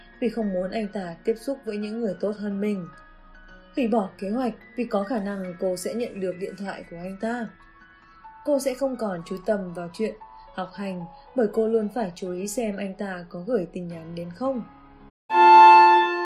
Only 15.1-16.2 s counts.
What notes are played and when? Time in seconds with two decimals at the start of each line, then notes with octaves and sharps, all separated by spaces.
15.32 F4 A5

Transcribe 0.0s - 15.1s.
vì không muốn anh ta tiếp xúc với những người tốt hơn mình. Hủy bỏ kế hoạch vì có khả năng cô sẽ nhận được điện thoại của anh ta. Cô sẽ không còn chú tâm vào chuyện học hành bởi cô luôn phải chú ý xem anh ta có gửi tin nhắn đến không.